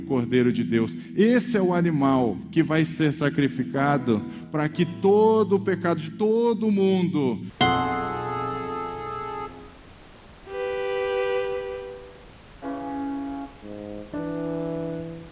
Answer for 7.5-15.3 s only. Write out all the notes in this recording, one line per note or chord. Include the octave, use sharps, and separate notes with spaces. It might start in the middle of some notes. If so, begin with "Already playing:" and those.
B1 F2 G#4 A4 F#5 C6
G4 B4
C#3 E3 C#4
G#2
E3 D4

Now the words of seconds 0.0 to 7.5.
Cordeiro de Deus. Esse é o animal que vai ser sacrificado para que todo o pecado de todo mundo